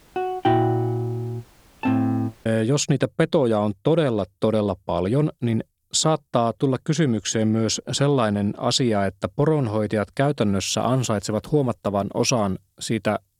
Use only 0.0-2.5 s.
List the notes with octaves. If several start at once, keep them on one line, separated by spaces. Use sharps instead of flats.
F#4
A#2 E4 F#4 G5
A2 C4 A5